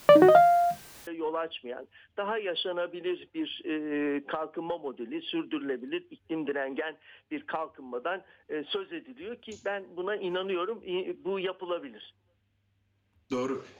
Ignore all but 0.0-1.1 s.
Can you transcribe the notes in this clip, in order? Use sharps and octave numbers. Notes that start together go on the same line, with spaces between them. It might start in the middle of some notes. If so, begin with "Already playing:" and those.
D5
D#4
F#4
D#5
F5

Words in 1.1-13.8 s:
yol açmayan, daha yaşanabilir bir kalkınma modeli, sürdürülebilir, iklim direngen bir kalkınmadan söz ediliyor ki ben buna inanıyorum. Bu yapılabilir. Doğru.